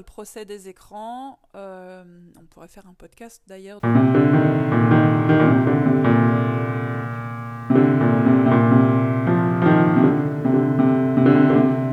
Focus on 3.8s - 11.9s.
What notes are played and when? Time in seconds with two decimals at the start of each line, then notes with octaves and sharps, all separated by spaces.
3.83 A#2
3.95 C3
4.15 D3
4.33 D#3
4.72 A#2
4.91 D#3
5.29 D#3
5.39 A#2
5.47 C3
5.67 D3
5.86 C3
6.04 A#2
7.70 C3
7.75 D3
8.01 A#2
8.25 C3
8.46 C3
8.51 A#2
8.71 C3
9.27 F3
9.62 F3
9.66 D#3
9.96 C3
10.04 D3
10.45 C3
10.54 D3
10.79 C3
11.17 C3
11.26 D3
11.35 C3
11.50 D3
11.56 C3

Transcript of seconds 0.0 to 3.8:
procès des écrans. Euh, on pourrait faire un podcast d'ailleurs